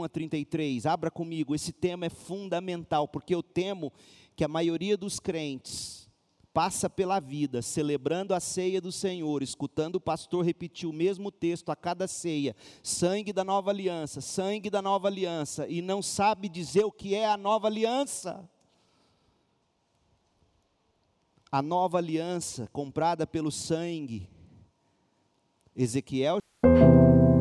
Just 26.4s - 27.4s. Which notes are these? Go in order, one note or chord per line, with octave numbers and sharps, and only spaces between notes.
E2 C5
C3 E3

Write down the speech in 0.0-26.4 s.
a 33, abra comigo, esse tema é fundamental, porque eu temo que a maioria dos crentes passa pela vida celebrando a ceia do Senhor, escutando o pastor repetir o mesmo texto a cada ceia, sangue da nova aliança, sangue da nova aliança, e não sabe dizer o que é a nova aliança. A nova aliança comprada pelo sangue Ezequiel